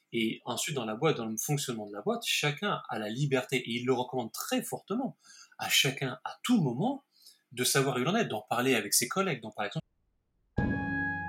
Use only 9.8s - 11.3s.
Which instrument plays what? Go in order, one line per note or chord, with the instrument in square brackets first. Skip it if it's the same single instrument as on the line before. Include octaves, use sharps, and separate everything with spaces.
[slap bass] F#2 E3 C#4 [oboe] G#5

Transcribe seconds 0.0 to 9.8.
Et ensuite, dans la boîte, dans le fonctionnement de la boîte, chacun a la liberté, et il le recommande très fortement, à chacun, à tout moment, de savoir où il en est, d'en parler avec ses collègues, d'en parler avec son